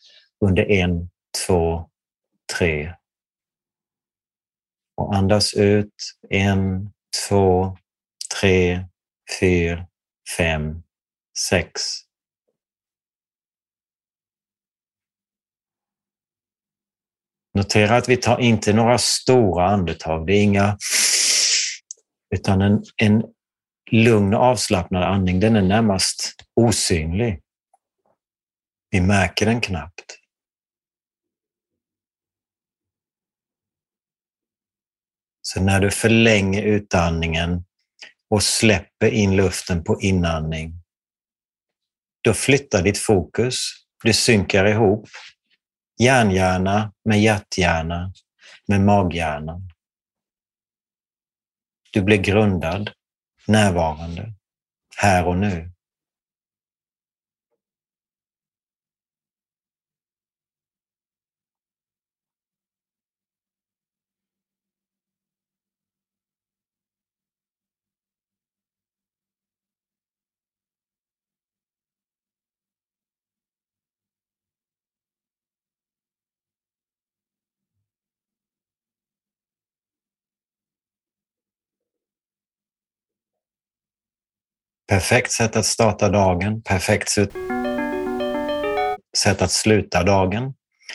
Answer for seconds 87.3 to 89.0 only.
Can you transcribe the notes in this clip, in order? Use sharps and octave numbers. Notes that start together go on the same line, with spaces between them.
F#4
B3
D5
D4
F#4
B3
D5
D4
D5
G#4
F#5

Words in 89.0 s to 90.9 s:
sätt att sluta dagen.